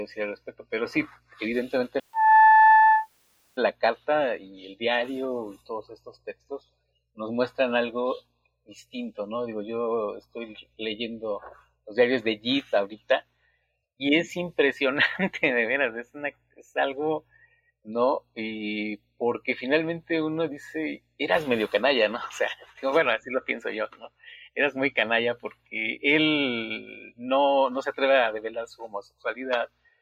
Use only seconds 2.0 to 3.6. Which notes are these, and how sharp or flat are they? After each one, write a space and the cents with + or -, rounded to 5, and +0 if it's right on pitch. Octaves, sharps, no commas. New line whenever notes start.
A5 -10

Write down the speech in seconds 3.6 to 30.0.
la carta y el diario y todos estos textos nos muestran algo distinto, ¿no? Digo, yo estoy leyendo los diarios de Jit ahorita y es impresionante, de veras, es, una, es algo ¿no? Y porque finalmente uno dice, eras medio canalla, ¿no? O sea, bueno, así lo pienso yo, ¿no? Eras muy canalla porque él no, no se atreve a revelar su homosexualidad,